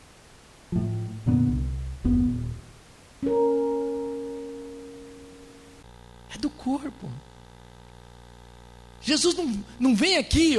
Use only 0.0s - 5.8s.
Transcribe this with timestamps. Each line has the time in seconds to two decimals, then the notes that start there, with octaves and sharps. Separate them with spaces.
0.72 A2 F3
1.26 F2 A#2 D3 B3
1.49 C2
2.04 F#1 D#2 B3
2.26 D#1
3.23 C#4 A#4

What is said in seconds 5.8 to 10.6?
É do corpo. Jesus não, não vem aqui,